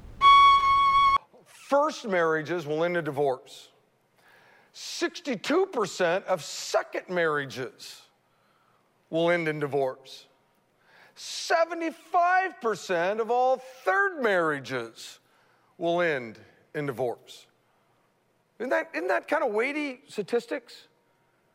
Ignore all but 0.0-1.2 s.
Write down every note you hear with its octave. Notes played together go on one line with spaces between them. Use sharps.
C#6
C#6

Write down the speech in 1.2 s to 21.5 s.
first marriages will end in divorce. 62% of second marriages will end in divorce. 75% of all third marriages will end in divorce. Isn't that, isn't that kind of weighty statistics?